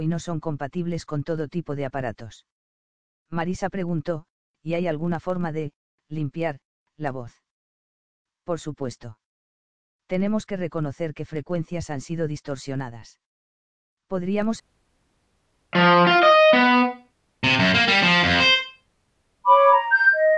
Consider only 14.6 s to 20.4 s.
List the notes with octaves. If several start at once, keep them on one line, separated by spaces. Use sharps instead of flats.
F3
F4
D#5
B3
C3
F#2
A#3
G3
F3
F2
C5
C#5 B5 D6
A#5
G6
D#5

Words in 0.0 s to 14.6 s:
y no son compatibles con todo tipo de aparatos. Marisa preguntó, ¿y hay alguna forma de, limpiar, la voz? Por supuesto. Tenemos que reconocer que frecuencias han sido distorsionadas. Podríamos